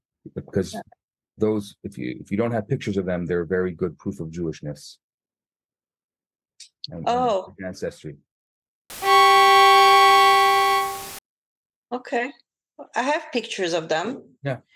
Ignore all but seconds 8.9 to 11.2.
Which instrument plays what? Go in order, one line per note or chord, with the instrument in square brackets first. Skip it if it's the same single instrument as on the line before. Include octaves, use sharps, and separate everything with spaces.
[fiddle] G4 C#6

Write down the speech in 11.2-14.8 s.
okay. I have pictures of them. Yeah.